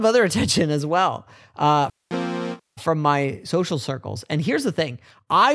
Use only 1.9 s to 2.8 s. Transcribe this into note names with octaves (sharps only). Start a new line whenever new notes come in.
F3 A#3 C4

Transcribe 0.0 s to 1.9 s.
other attention as well uh,